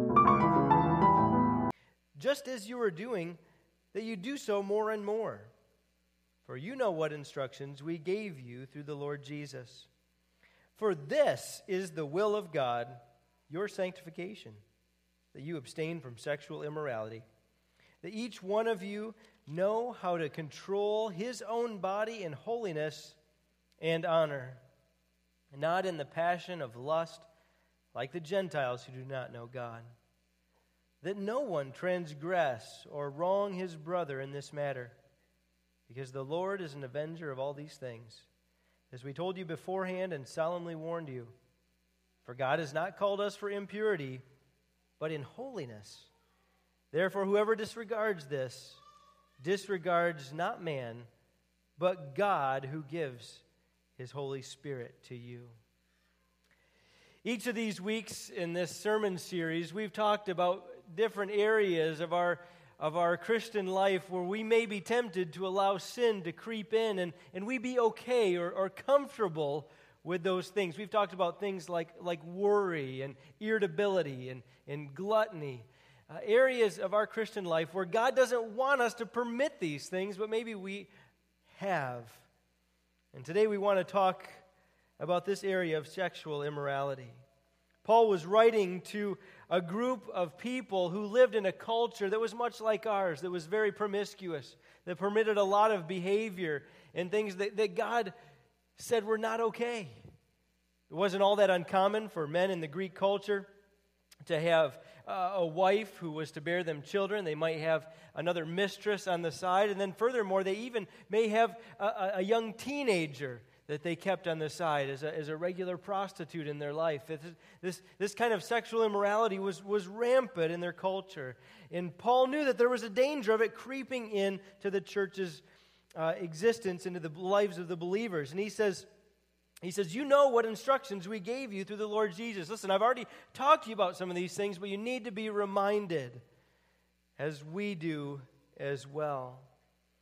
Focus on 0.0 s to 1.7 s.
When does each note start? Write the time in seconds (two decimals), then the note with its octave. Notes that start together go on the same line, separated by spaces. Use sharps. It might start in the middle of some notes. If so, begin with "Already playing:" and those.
Already playing: B2 A3
0.09 C#2
0.16 D6
0.25 C#2 C#6
0.40 E3 B5
0.56 C#3
0.70 E2 A5
0.86 E2
1.02 G3 B5
1.17 A2
1.33 B3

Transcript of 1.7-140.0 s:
just as you are doing, that you do so more and more. For you know what instructions we gave you through the Lord Jesus. For this is the will of God, your sanctification, that you abstain from sexual immorality, that each one of you know how to control his own body in holiness and honor, not in the passion of lust like the Gentiles who do not know God. That no one transgress or wrong his brother in this matter, because the Lord is an avenger of all these things as we told you beforehand and solemnly warned you. For God has not called us for impurity, but in holiness. Therefore, whoever disregards this disregards not man, but God who gives his Holy Spirit to you. Each of these weeks in this sermon series, we've talked about different areas of our of our Christian life where we may be tempted to allow sin to creep in and, and we be okay or, or comfortable with those things. We've talked about things like, like worry and irritability and, and gluttony, uh, areas of our Christian life where God doesn't want us to permit these things, but maybe we have. And today we want to talk about this area of sexual immorality. Paul was writing to a group of people who lived in a culture that was much like ours, that was very promiscuous, that permitted a lot of behavior and things that, that God said were not okay. It wasn't all that uncommon for men in the Greek culture to have uh, a wife who was to bear them children. They might have another mistress on the side. And then, furthermore, they even may have a, a young teenager that they kept on the side as a, as a regular prostitute in their life. This, this, this kind of sexual immorality was, was rampant in their culture. And Paul knew that there was a danger of it creeping into the church's uh, existence, into the lives of the believers. And he says, he says, You know what instructions we gave you through the Lord Jesus. Listen, I've already talked to you about some of these things, but you need to be reminded, as we do as well.